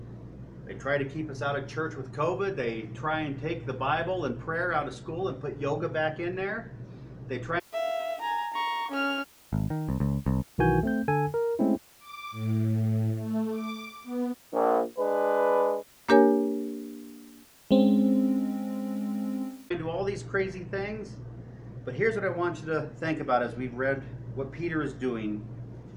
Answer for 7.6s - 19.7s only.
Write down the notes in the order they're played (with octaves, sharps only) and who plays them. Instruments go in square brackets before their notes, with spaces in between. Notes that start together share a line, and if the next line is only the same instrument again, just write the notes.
[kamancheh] E5 F5
G#5 A#5
A#5 C#6
C#4 F6
[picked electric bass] G#1
D#3
C2
C#2
C2
[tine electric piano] B1 D#3 E3 F#4 G#5 G6
A3 C4 G6
D3 A4 G#5
A#4
G#3 A3 C4 C#4 E4
[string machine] D6
A2
A3
D6
B3
[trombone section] A#1
G#3 D4 B4
[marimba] A#3 D4 G4 A#4 C#5 G#5
[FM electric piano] G#3 C4 C#4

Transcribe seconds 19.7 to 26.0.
and do all these crazy things. But here's what I want you to think about as we've read what Peter is doing.